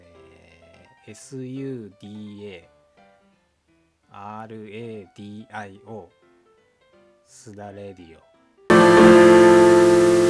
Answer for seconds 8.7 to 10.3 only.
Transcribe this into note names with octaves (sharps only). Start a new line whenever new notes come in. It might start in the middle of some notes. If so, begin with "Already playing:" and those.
Already playing: A2 F3 A3 D5
A2 F3 A3